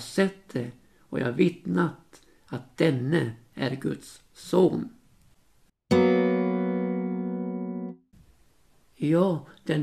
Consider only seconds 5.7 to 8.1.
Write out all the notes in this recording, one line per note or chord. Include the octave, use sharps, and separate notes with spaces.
F#3 A#3 B3